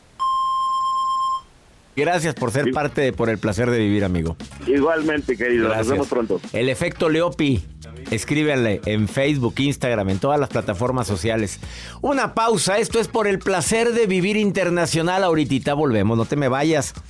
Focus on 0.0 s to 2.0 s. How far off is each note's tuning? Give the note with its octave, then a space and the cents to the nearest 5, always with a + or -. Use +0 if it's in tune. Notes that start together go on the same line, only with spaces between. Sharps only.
C6 +15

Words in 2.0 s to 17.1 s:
Gracias por ser parte de Por el placer de vivir, amigo. Igualmente, querido. Gracias. Nos vemos pronto. El efecto Leopi. Escríbenle en Facebook, Instagram, en todas las plataformas sociales. Una pausa. Esto es por el placer de vivir internacional. Ahorita volvemos. No te me vayas.